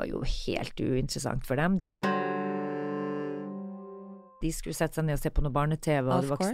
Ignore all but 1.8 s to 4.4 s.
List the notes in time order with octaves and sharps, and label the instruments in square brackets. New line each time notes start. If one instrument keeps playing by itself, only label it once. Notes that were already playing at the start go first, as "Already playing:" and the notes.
[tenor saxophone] D3 [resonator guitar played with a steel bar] F#3 [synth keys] G3 [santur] C5 A#5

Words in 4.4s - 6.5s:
De skulle sette seg ned og se på noe barne-TV, og Of det var ikke